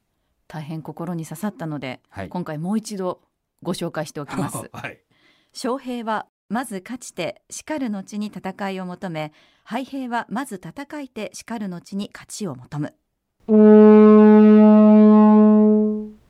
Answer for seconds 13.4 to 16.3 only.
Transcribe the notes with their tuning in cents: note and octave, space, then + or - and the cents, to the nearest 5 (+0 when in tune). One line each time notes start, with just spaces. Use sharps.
G#3 +45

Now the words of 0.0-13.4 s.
大変心に刺さったので、はい今回もう一度ご紹介しておきます。はい。将兵はまず勝ちて叱る後に戦いを求め、敗兵はまず戦いて叱る後に勝ちを求む。